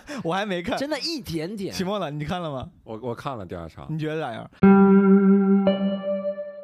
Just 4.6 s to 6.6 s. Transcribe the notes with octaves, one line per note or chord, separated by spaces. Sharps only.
G3
D5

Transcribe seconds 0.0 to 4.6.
我还没看。真的一点点。期末了，你看了吗？我我看了第二场，你觉得咋样？